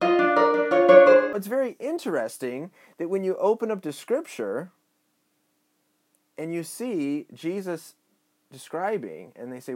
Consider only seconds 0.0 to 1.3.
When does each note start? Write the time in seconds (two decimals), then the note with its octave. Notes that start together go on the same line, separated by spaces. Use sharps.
0.01 F4 D#5
0.19 D4
0.36 A#4 D5
0.54 D4
0.71 F4 C#5
0.88 D4 C#5
1.06 G#4 C5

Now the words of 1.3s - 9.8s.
it's very interesting that when you open up to Scripture and you see Jesus describing, and they say,